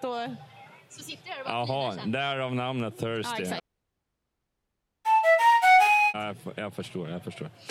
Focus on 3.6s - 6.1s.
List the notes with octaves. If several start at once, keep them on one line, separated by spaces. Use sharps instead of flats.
A5
E5
A#5
F#5
G#5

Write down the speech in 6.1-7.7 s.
Ja, jag, jag förstår, jag förstår.